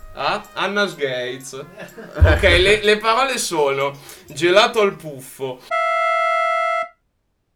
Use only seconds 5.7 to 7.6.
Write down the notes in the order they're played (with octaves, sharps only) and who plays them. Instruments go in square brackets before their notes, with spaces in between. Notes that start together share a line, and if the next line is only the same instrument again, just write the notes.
[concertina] E5 F5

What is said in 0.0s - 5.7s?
A. Anna's Gates. Ok, le, le parole sono gelato al puffo,